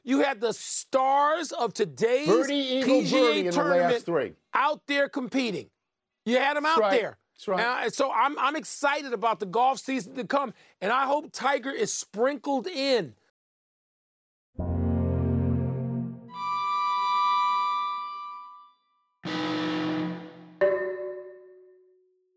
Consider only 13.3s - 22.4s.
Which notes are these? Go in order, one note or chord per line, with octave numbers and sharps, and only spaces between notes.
F2 C3 F3 A#3
B5 D6
F3 D#4 B4
F#4 D5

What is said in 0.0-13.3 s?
You had the stars of today's birdie, eagle, PGA tournament the out there competing. You had them out right. there. That's right. So I'm, I'm excited about the golf season to come, and I hope Tiger is sprinkled in.